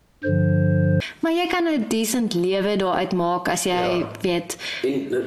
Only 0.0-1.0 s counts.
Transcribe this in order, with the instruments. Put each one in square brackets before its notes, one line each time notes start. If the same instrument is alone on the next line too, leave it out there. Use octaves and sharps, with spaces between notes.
[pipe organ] G2 D3 F3 C5